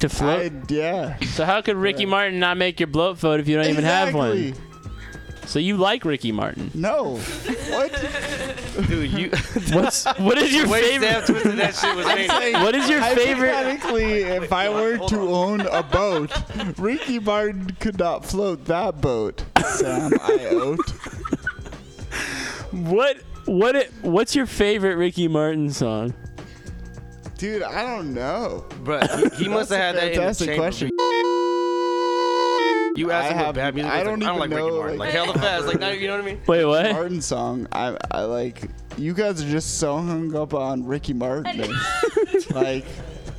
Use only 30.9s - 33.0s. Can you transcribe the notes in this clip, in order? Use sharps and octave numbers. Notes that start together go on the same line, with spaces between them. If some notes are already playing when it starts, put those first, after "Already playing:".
Already playing: F4
B4
A#4
F4
B4
E4 A#4
A4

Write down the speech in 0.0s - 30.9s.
to float. I, yeah. So how could Ricky Martin not make your boat float if you don't even have one? Exactly. So you like Ricky Martin? No. What? Dude, you. What's what is your Way favorite? Sam twisted that shit was saying, What is your favorite- Hypothetically, if I were to own a boat, Ricky Martin could not float that boat. Sam, I oat. What what it, what's your favorite Ricky Martin song? Dude, I don't know. But he, he must have had that in the chamber. question.